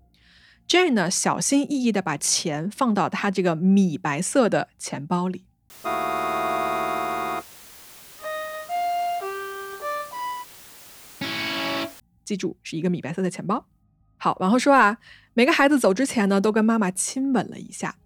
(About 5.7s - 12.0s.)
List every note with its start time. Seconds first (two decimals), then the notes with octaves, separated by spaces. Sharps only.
5.85 D#2 A3 E4 F#4 F5 D#6
8.20 D#5
8.70 F5
9.22 G4
9.82 D5
10.13 B5
11.22 C#4 E4